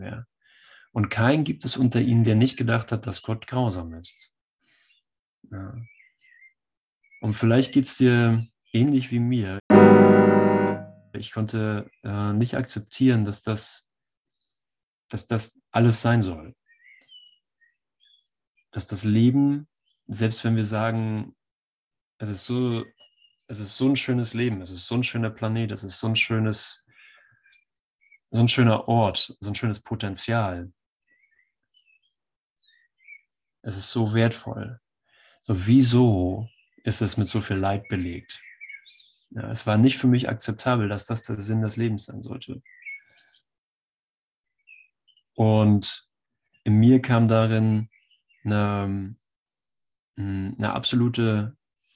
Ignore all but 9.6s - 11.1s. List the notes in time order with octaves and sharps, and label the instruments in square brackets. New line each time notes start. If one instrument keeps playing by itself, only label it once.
[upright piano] G#2 D#3 F#3 G3 B3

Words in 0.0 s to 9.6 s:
mehr. Und keinen gibt es unter ihnen, der nicht gedacht hat, dass Gott grausam ist. Ja. Und vielleicht geht es dir ähnlich wie mir.